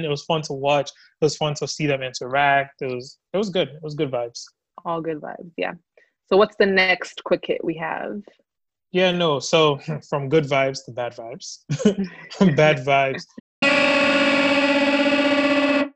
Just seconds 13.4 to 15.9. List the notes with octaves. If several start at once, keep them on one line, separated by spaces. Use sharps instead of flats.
C#4 D4